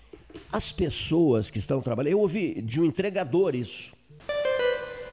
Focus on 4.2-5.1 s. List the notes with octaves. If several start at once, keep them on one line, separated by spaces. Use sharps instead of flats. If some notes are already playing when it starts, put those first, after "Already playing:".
D5
C5
B4